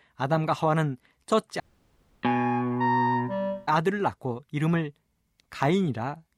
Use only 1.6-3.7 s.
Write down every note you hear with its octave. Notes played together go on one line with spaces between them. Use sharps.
B2 G#5
A#5
G3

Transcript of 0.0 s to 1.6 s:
아담과 하와는 첫째